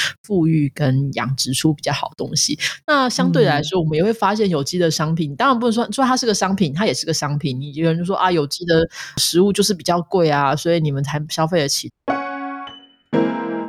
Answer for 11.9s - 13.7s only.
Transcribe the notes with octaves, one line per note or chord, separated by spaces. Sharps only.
C#4 F#5
F#7
E3 G#3 A#3 C4 E4